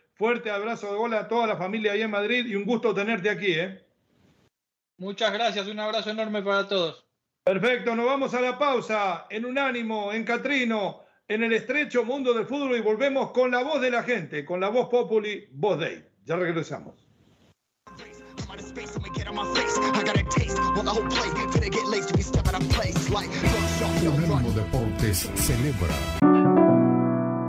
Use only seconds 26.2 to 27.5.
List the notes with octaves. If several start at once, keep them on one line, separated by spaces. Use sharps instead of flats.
F#3 D4
F#3
E4
B2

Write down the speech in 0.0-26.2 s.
Fuerte abrazo de gol a toda la familia ahí en Madrid y un gusto tenerte aquí, ¿eh? Muchas gracias, un abrazo enorme para todos. Perfecto, nos vamos a la pausa en Unánimo, en Catrino, en el estrecho mundo del fútbol y volvemos con la voz de la gente, con la voz Populi, voz Day. Ya regresamos. Unánimo Deportes celebra